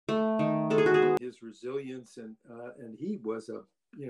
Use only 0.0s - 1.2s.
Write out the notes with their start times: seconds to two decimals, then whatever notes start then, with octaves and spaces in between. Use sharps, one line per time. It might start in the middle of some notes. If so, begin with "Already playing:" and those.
0.09 A3
0.39 D#3
0.70 G#3 A4
0.78 G#4
0.86 F#4
0.94 G#4
1.02 B3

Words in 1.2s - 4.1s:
his resilience and uh, and he was a you